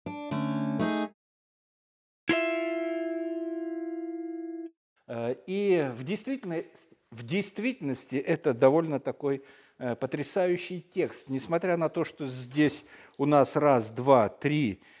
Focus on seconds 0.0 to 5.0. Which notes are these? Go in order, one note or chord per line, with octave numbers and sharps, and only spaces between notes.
D4
D3 A3 C#4
A3 D#4 G#4
E4 F4 A#4 E5